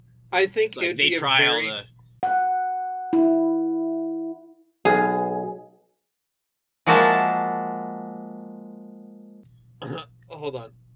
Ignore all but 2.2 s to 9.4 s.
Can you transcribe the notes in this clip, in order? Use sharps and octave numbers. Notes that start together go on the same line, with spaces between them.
F#5
E4
B1 G#4
F3 G#3 A#3 F#4 E5 A5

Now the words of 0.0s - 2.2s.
I think like it'd they be a try all very-